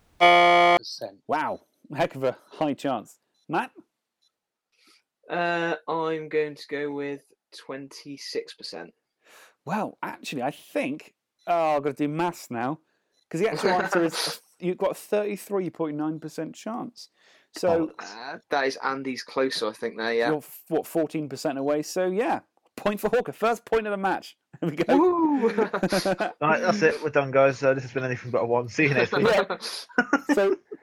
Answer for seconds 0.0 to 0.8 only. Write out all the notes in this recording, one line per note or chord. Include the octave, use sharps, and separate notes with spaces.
F3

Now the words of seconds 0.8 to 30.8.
Wow. Heck of a high chance. Matt? Uh, I'm going to go with 26%. Well, actually, I think. Oh, I've got to do maths now. Because the actual answer is you've got a 33.9% chance. So Uh, that is Andy's closer, I think. There, yeah. you're, what, 14% away? So, yeah, point for Hawker. First point of the match. There we go. Woo! Right, that's it. We're done, guys. Uh, this has been anything but a one. See you next week. Yeah. so,